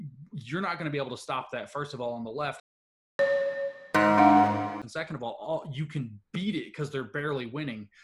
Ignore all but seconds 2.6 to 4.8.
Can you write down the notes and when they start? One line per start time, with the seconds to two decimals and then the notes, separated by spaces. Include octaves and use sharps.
3.19 C#5
3.94 G#2
4.17 D4 F5 F#5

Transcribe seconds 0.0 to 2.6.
you're not going to be able to stop that first of all on the left.